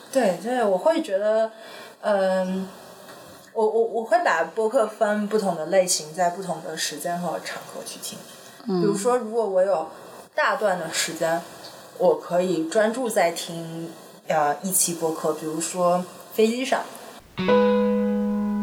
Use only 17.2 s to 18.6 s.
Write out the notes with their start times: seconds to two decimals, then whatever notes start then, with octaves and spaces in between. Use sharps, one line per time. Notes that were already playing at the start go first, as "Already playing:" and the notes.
17.39 F#3
17.48 G#3 B4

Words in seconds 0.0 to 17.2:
对对，我会觉得，嗯、我我我会把播客分不同的类型，在不同的时间和场合去听。嗯比如说，如果我有大段的时间，我可以专注在听呃一期播客，比如说飞机上，